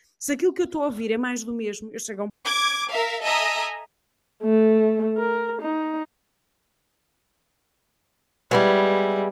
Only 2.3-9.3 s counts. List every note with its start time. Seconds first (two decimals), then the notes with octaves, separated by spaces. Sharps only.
2.45 D6 G#6
2.91 A#4 E5 F5
3.23 A4 D#5 E5 G#5 A#5 D#6
4.43 A3
5.17 A#4
5.61 D#4
8.51 G3 G#3 B3 E4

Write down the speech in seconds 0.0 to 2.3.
Se aquilo que eu estou a ouvir é mais do mesmo, eu chego a um